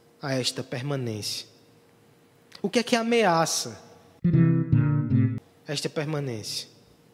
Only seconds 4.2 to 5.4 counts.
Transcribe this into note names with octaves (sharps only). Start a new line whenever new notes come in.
F3
C3 E3
A#2 D3
A2 C3